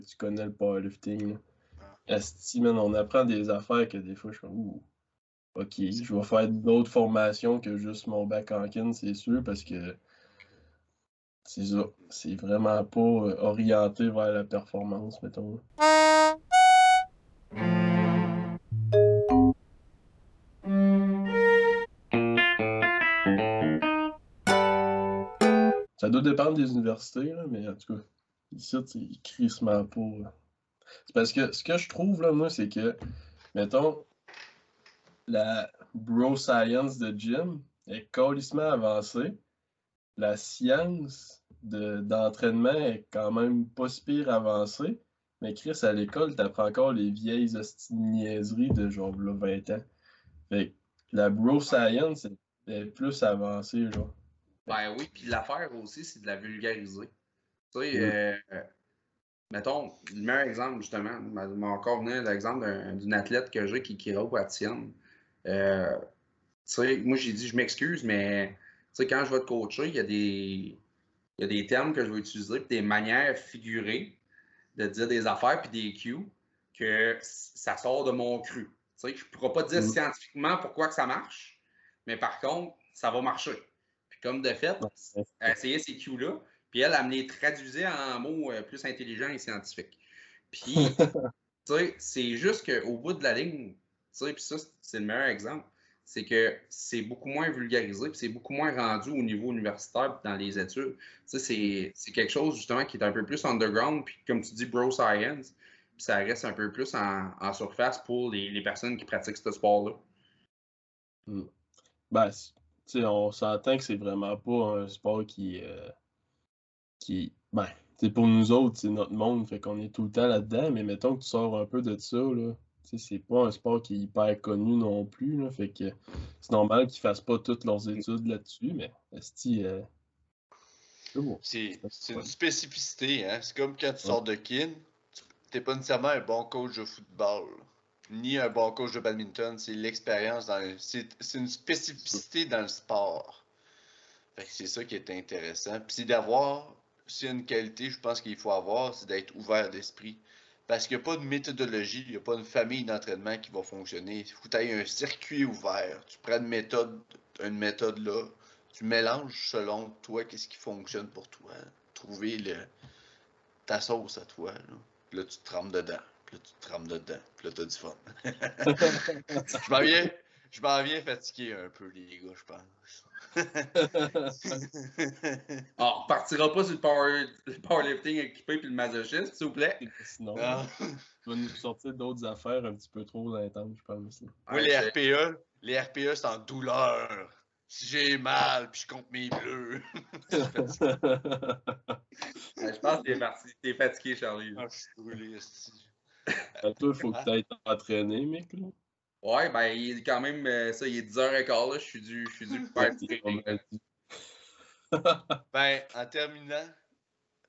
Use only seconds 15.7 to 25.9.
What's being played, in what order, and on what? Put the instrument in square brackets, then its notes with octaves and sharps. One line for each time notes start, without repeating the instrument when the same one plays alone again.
[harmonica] D#4
F#5
[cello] A2 F3
[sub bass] A2
[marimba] G#4 D#5
[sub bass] A1 [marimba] G2 C4 F#5
[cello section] G3
A#4
[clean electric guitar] A#2
F4
A2
F4
E4
G2
A2
D#2
D#4
[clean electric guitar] G2 G4 D5 [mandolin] A4 B4 F#5
[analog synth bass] A3 [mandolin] B3 G5 [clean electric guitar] G#4 B4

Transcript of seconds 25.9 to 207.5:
Ça doit dépendre des universités, là, mais en tout cas, ici, c'est crissement pas. C'est parce que ce que je trouve, là, moi, c'est que, mettons, la bro science de gym est colissement avancée. La science d'entraînement est quand même pas si pire avancée. Mais Chris, à l'école, t'apprends encore les vieilles niaiseries de genre 20 ans. Fait la bro science est plus avancée, genre. Ben oui, puis l'affaire aussi, c'est de la vulgariser. Tu sais, euh, mettons, le meilleur exemple, justement, m'a encore venu l'exemple d'une athlète que j'ai qui, qui à Tienne. Euh, tu sais, moi, j'ai dit, je m'excuse, mais tu sais, quand je vais te coacher, il y a des, il y a des termes que je vais utiliser, des manières figurées de dire des affaires puis des cues que ça sort de mon cru. Tu sais, je ne pourrais pas dire mm. scientifiquement pourquoi que ça marche, mais par contre, ça va marcher. Puis comme de fait, essayait ces cues-là, puis elle, elle me les traduisait en mots euh, plus intelligents et scientifiques. Puis, tu sais, c'est juste qu'au bout de la ligne, tu sais, puis ça, c'est le meilleur exemple c'est que c'est beaucoup moins vulgarisé, puis c'est beaucoup moins rendu au niveau universitaire dans les études. C'est, quelque chose justement qui est un peu plus underground, puis comme tu dis, bro science, puis ça reste un peu plus en, surface pour les, personnes qui pratiquent ce sport-là. Hmm. Ben, on s'entend que c'est vraiment pas un sport qui. Euh, qui ben, pour nous autres, c'est notre monde, fait qu'on est tout le temps là-dedans, mais mettons que tu sors un peu de ça, là c'est pas un sport qui est hyper connu non plus. Là, fait que c'est normal qu'ils fassent pas toutes leurs études là-dessus, mais. Euh... C'est bon. C'est c'est une spécificité, hein. C'est comme quand tu sors de kin, tu- t'es pas nécessairement un bon coach de football, ni un bon coach de badminton. C'est l'expérience dans le- C'est c'est une spécificité dans le sport. Fait que c'est ça qui est intéressant. Puis c'est d'avoir, s'il y a une qualité, je pense qu'il faut avoir, c'est d'être ouvert d'esprit. Parce qu'il n'y a pas de méthodologie, il n'y a pas une famille d'entraînement qui va fonctionner. Il faut que tu un circuit ouvert. Tu prends une méthode, une méthode là, tu mélanges selon toi qu'est-ce qui fonctionne pour toi. Trouver ta sauce à toi. Là, Puis là tu te trempes dedans. Puis là, tu te trempes dedans. Puis là, t'as du fun. je m'en viens, je m'en viens fatigué un peu, les gars, je pense. Ah, on repartira pas sur le, power, le powerlifting équipé puis le masochisme, s'il vous plaît. Sinon, Non. tu vas nous sortir d'autres affaires un petit peu trop intenses, je pense. Moi, les RPE, les RPE, c'est en douleur. Si j'ai mal, puis je compte mes bleus. Ouais, je pense que t'es parti. T'es fatigué, Charlie. Ah, je suis brûlé. À toi, il faut que tu ailles t'entraîner, mec. Là. Ouais, ben, il est quand même, euh, ça, il est 10h15, là. Je suis dû, je suis dû dit. Ben, en terminant,